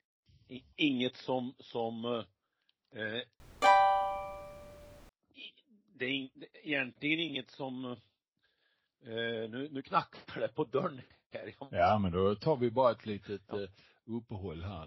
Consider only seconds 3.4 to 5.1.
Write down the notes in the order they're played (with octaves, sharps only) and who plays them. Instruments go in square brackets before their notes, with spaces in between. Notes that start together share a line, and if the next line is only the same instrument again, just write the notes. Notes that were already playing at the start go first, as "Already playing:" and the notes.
[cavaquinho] D5 G5 B5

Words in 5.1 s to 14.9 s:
i- det är in, egentligen inget som eh, nu, nu knackar det på dörren här. Ja, men då tar vi bara ett litet Ja. eh, uppehåll här.